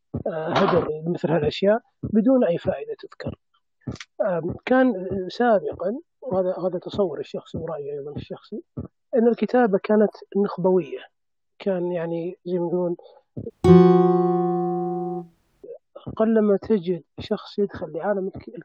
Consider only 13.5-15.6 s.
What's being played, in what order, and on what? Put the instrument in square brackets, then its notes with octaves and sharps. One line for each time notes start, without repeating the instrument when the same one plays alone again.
[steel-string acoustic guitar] F3 F#4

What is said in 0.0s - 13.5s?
آه، هدر مثل هالأشياء بدون أي فائدة تذكر. كان سابقا وهذا هذا تصور الشخصي ورأيي أيضا الشخصي أن الكتابة كانت نخبوية. كان يعني زي ما نقول